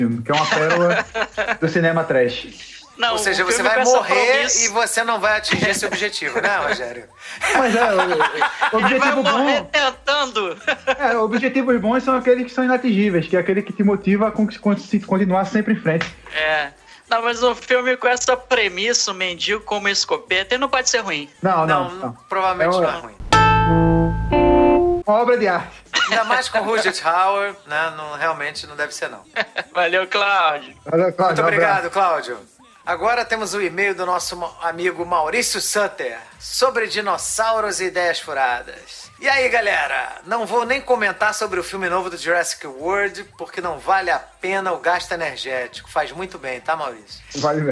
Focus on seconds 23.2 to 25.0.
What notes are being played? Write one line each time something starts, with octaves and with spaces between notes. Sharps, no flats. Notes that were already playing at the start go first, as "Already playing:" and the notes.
A1 A4 G6
E3
C4 D4 F4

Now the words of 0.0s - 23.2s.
filme, que é uma pérola do cinema trash. Não, Ou seja, você vai morrer e você não vai atingir esse objetivo, né, Rogério? Mas é, o, o Ele vai objetivo morrer bom. tentando. É, objetivos bons são aqueles que são inatingíveis, que é aquele que te motiva a con- con- continuar sempre em frente. É. Não, mas um filme com essa premissa, o mendigo como escopeta, ele não pode ser ruim. Não, não. Não, não. provavelmente é não uma, é ruim.